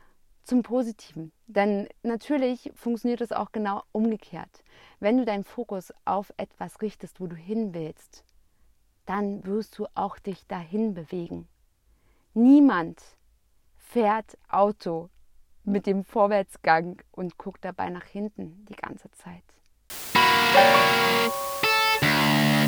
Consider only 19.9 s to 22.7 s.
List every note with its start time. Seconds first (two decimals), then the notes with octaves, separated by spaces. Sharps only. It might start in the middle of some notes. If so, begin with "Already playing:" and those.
20.16 A#3 F#4 B5
20.54 C#5 D5 G5
20.74 C#6
21.64 A4
22.03 D2